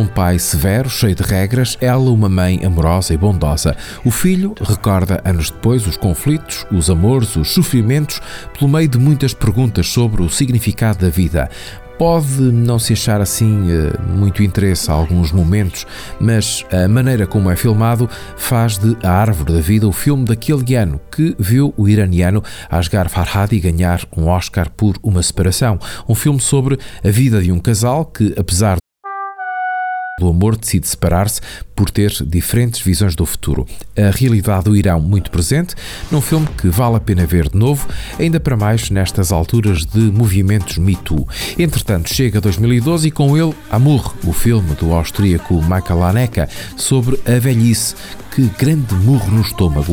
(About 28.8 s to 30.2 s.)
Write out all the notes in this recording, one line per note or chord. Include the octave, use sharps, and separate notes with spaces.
G4
F#5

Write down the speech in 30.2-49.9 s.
do amor, decide separar-se por ter diferentes visões do futuro. A realidade do Irão muito presente, num filme que vale a pena ver de novo, ainda para mais nestas alturas de movimentos Me Too. Entretanto, chega 2012 e com ele Amour, o filme do austríaco Michael Haneke sobre a velhice. Que grande murro no estômago,